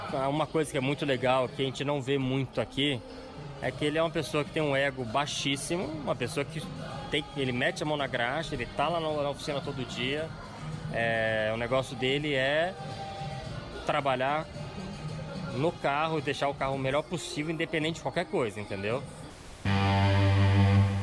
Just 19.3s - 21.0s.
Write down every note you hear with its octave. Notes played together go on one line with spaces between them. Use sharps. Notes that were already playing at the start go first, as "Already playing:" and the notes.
G2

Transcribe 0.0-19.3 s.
uma coisa que é muito legal, que a gente não vê muito aqui, é que ele é uma pessoa que tem um ego baixíssimo, uma pessoa que tem, ele mete a mão na graxa, ele tá lá na, oficina todo dia. É, o negócio dele é trabalhar no carro e deixar o carro o melhor possível, independente de qualquer coisa, entendeu?